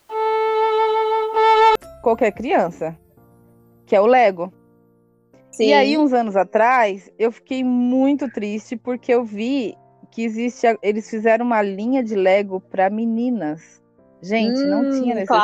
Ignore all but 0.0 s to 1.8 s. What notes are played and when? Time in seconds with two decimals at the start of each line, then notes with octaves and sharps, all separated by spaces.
0.12 A4
1.35 A4